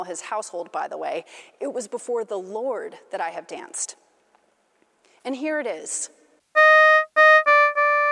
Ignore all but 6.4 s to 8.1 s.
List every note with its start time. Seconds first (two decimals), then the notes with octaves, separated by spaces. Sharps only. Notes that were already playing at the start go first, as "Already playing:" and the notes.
6.57 D#5
7.17 D#5
7.47 D5
7.77 D5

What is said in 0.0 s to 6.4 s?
his household, by the way. It was before the Lord that I have danced. And here it is,